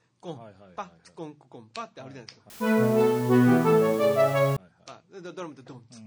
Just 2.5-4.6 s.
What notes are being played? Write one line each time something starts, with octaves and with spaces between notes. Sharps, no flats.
A3 B4
B2
B2 A4
B2
B3 F#4
E3 G4
A2 A4
A2 C#5
C#3 D5
C#3 E5
C#3 C#5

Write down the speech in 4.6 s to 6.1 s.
はいはいあでドラムってドン、ツうん。